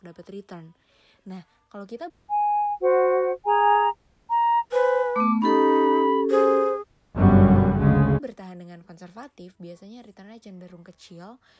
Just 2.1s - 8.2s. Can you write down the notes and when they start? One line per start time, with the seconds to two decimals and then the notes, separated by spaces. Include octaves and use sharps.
2.30 G#5
2.81 F#4 C5 F#5
3.45 G#4 G#5 A#5
4.30 A#5
4.72 B4 C5 G#5
5.16 A3 B3 D6
5.42 C#4 D#4 G4 A4 B5
6.30 G#4 C5
7.15 G1 F#2 B2 F#3 G3
7.78 D2 C#3 G#3